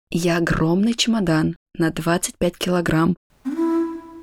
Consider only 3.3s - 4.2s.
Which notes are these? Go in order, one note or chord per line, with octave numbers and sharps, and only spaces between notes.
C4
D4
E4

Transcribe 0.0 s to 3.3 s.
Я огромный чемодан на 25 килограмм